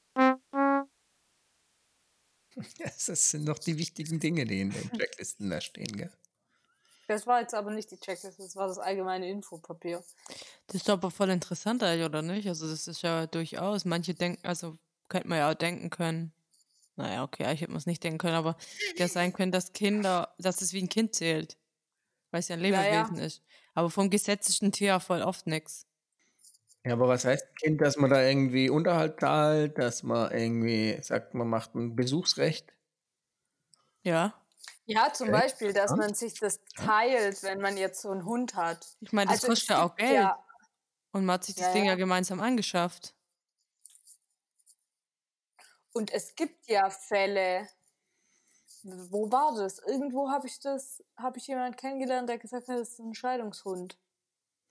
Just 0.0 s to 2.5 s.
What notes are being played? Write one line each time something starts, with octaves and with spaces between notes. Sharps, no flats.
C4
C#4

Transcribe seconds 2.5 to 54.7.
Das sind noch die wichtigen Dinge, die in den Checklisten da stehen, gell? Das war jetzt aber nicht die Checkliste, das war das allgemeine Infopapier. Das ist doch aber voll interessant, eigentlich, oder nicht? Also das ist ja durchaus, manche denken, also könnte man ja auch denken können, naja, okay, ich hätte man es nicht denken können, aber ja sein können, dass Kinder, dass es wie ein Kind zählt, weil es ja ein Ja, ja. Lebewesen ist. Aber vom gesetzlichen Tier voll oft nix. Ja, aber was heißt Kind, dass man da irgendwie Unterhalt zahlt, dass man irgendwie sagt, man macht ein Besuchsrecht? Ja. Ja, zum. Beispiel, dass man sich das teilt, wenn man jetzt so einen Hund hat. Ich meine, das Also kostet ja auch Geld. Ja, Und man hat sich das Ja, Ding ja. ja gemeinsam angeschafft. und es gibt ja Fälle. Wo war das? Irgendwo habe ich das, habe ich jemanden kennengelernt, der gesagt hat, das ist ein Scheidungshund.